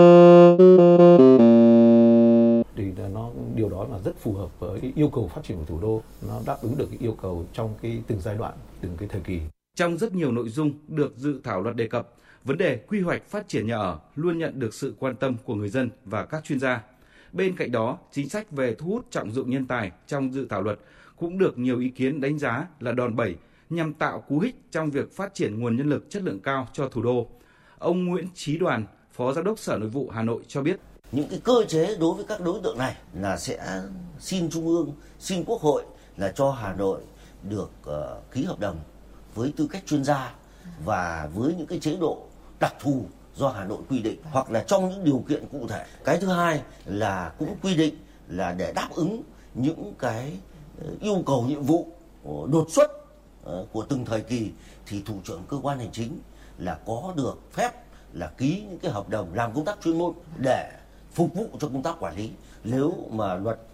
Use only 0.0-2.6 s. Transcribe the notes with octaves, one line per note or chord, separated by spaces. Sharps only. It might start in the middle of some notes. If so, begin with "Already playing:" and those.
Already playing: F3
F#3
F3
F3
C3
A#2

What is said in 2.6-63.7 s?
Thì nó, điều đó là rất phù hợp với yêu cầu phát triển của thủ đô. Nó đáp ứng được cái yêu cầu trong cái từng giai đoạn, từng cái thời kỳ. Trong rất nhiều nội dung được dự thảo luật đề cập, vấn đề quy hoạch phát triển nhà ở luôn nhận được sự quan tâm của người dân và các chuyên gia. Bên cạnh đó, chính sách về thu hút trọng dụng nhân tài trong dự thảo luật cũng được nhiều ý kiến đánh giá là đòn bẩy nhằm tạo cú hích trong việc phát triển nguồn nhân lực chất lượng cao cho thủ đô. Ông Nguyễn Chí Đoàn, Phó Giám đốc Sở Nội vụ Hà Nội cho biết. Những cái cơ chế đối với các đối tượng này là sẽ xin Trung ương, xin Quốc hội là cho Hà Nội được uh, ký hợp đồng với tư cách chuyên gia và với những cái chế độ đặc thù do Hà Nội quy định, hoặc là trong những điều kiện cụ thể. Cái thứ hai là cũng quy định là để đáp ứng những cái ờ, yêu cầu nhiệm vụ đột xuất ờ, của từng thời kỳ, thì thủ trưởng cơ quan hành chính là có được phép là ký những cái hợp đồng làm công tác chuyên môn để phục vụ cho công tác quản lý. Nếu mà luật